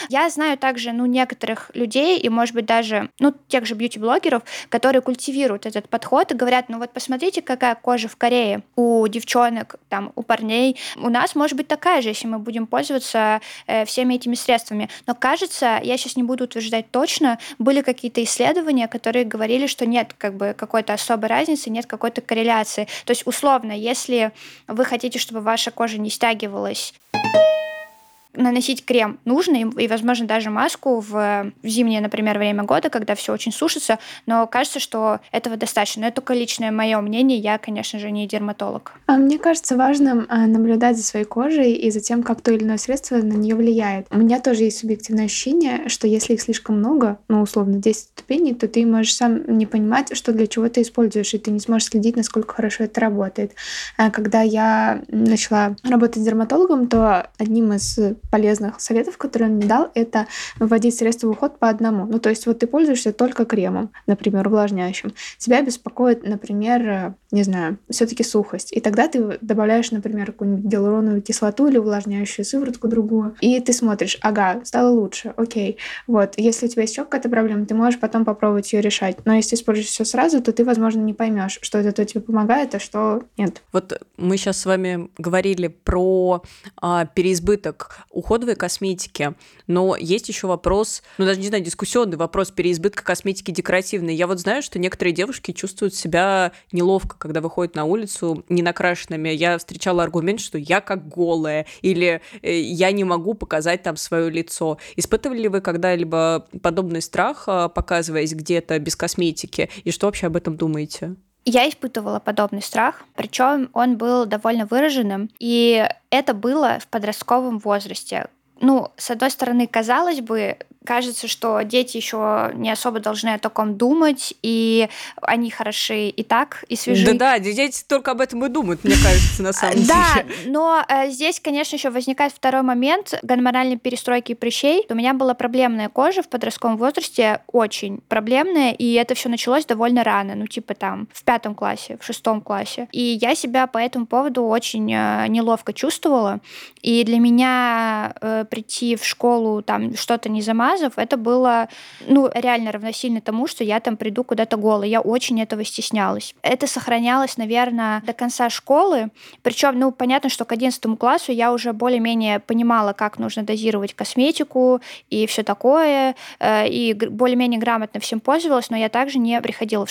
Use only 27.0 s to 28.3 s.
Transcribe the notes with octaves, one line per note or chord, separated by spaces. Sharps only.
G#5
A5
D#5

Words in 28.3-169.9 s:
Наносить крем нужно, и, возможно, даже маску в, зимнее, например, время года, когда все очень сушится, но кажется, что этого достаточно. Но это только личное мое мнение, я, конечно же, не дерматолог. А мне кажется важным а, наблюдать за своей кожей и за тем, как то или иное средство на нее влияет. У меня тоже есть субъективное ощущение, что если их слишком много, ну, условно, 10 ступеней, то ты можешь сам не понимать, что для чего ты используешь, и ты не сможешь следить, насколько хорошо это работает. А когда я начала работать с дерматологом, то одним из полезных советов, которые он мне дал, это вводить средства в уход по одному. Ну, то есть вот ты пользуешься только кремом, например, увлажняющим. Тебя беспокоит, например, не знаю, все-таки сухость. И тогда ты добавляешь, например, какую-нибудь гиалуроновую кислоту или увлажняющую сыворотку другую, и ты смотришь, ага, стало лучше, окей. Вот, если у тебя есть еще какая-то проблема, ты можешь потом попробовать ее решать. Но если используешь все сразу, то ты, возможно, не поймешь, что это то тебе помогает, а что нет. Вот мы сейчас с вами говорили про а, переизбыток уходовой косметики, но есть еще вопрос, ну даже не знаю, дискуссионный вопрос переизбытка косметики декоративной. Я вот знаю, что некоторые девушки чувствуют себя неловко, когда выходит на улицу не накрашенными, я встречала аргумент, что я как голая, или э, я не могу показать там свое лицо. Испытывали ли вы когда-либо подобный страх, э, показываясь где-то без косметики, и что вообще об этом думаете? Я испытывала подобный страх, причем он был довольно выраженным, и это было в подростковом возрасте. Ну, с одной стороны, казалось бы, кажется, что дети еще не особо должны о таком думать, и они хороши и так, и свежи. Да-да, дети только об этом и думают, мне кажется, на самом деле. Да, но э, здесь, конечно, еще возникает второй момент гормональной перестройки прыщей. У меня была проблемная кожа в подростковом возрасте, очень проблемная, и это все началось довольно рано, ну, типа там в пятом классе, в шестом классе. И я себя по этому поводу очень э, неловко чувствовала, и для меня э, прийти в школу, там, что-то не замазать, рассказов, это было, ну, реально равносильно тому, что я там приду куда-то голой. Я очень этого стеснялась. Это сохранялось, наверное, до конца школы. Причем, ну, понятно, что к 11 классу я уже более-менее понимала, как нужно дозировать косметику и все такое, э, и более-менее грамотно всем пользовалась, но я также не приходила в